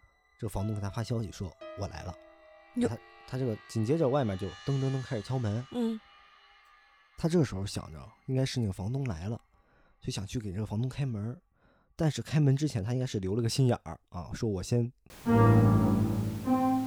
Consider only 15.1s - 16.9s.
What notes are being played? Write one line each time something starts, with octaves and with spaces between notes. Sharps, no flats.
A1 G2 A#3
C4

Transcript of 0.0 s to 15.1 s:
这个房东给他发消息说我来了。他他这个紧接着外面就噔噔噔开始敲门，嗯他这个时候想着应该是那个房东来了，就想去给这个房东开门。但是开门之前，他应该是留了个心眼儿啊，说我先